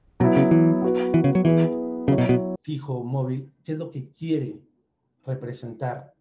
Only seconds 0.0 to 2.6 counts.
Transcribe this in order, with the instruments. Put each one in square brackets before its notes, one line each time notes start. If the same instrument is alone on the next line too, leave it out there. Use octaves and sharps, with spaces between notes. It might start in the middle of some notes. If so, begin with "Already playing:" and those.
[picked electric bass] B2 [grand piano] F#3 B3 E4
[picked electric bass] C#3
E3
[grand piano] B3 F#4 B4
[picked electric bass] E3
C#3
F#3
[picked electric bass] E3 [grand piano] B3 E4 G#4 B4
[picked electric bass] C#3 [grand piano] F#3 E4 C#5
[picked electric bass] B2
B2